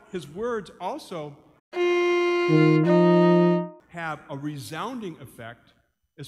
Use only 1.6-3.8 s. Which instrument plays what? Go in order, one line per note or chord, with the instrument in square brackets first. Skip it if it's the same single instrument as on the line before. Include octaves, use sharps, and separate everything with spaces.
[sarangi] F4
[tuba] D#3
[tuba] F3 [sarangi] D#4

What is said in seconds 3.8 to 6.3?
have a resounding effect as